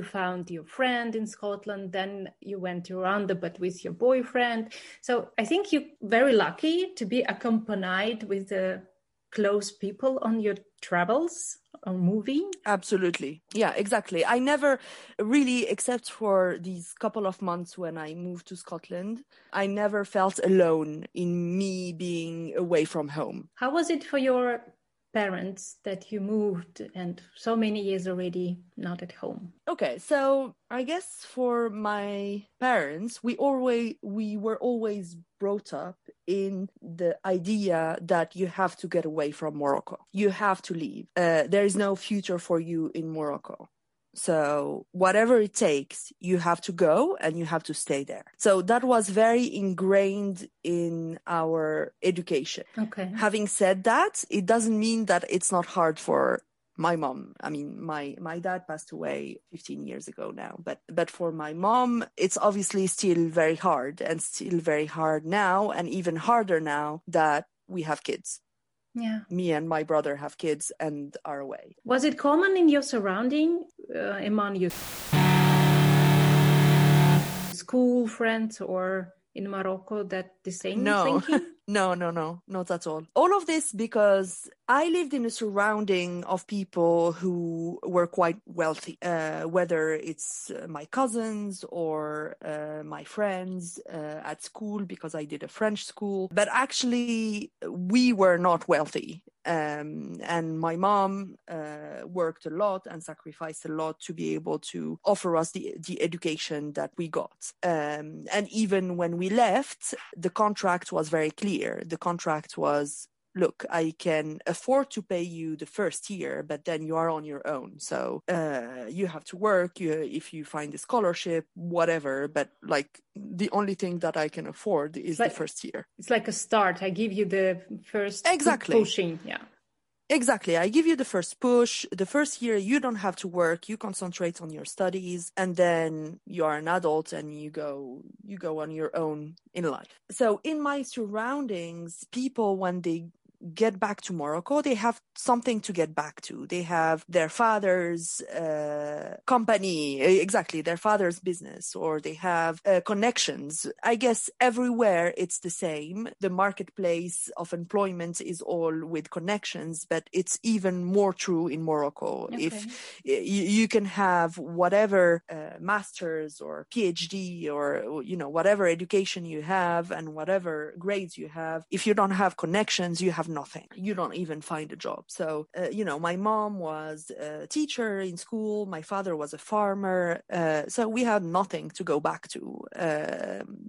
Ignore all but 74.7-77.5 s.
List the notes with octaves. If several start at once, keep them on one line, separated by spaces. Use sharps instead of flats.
D3 F#3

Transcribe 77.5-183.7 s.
school friends or in morocco that the same no. thinking? No no no. Not at all. All of this because i lived in a surrounding of people who were quite wealthy uh, whether it's uh, my cousins or uh, my friends uh, at school because i did a french school. But actually we were not wealthy um, and my mom uh, worked a lot and sacrificed a lot to be able to offer us the, the education that we got. Um, and even when we left, the contract was very clear. The contract was look, I can afford to pay you the first year, but then you are on your own. So uh, you have to work. You, if you find a scholarship, whatever. But like the only thing that I can afford is like, the first year. It's like a start. I give you the first exactly pushing. Yeah. Exactly. I give you the first push. The first year, you don't have to work. You concentrate on your studies and then you are an adult and you go, you go on your own in life. So in my surroundings, people, when they get back to Morocco, they have something to get back to. They have their father's uh, company, exactly, their father's business, or they have uh, connections. I guess everywhere it's the same. The marketplace of employment is all with connections, but it's even more true in Morocco. Okay. If you, you, can have whatever uh, master's or PhD or, you know, whatever education you have and whatever grades you have, if you don't have connections, you have nothing. You don't even find a job. So, uh, you know, my mom was a teacher in school. My father was a farmer. Uh, so we had nothing to go back to. Um,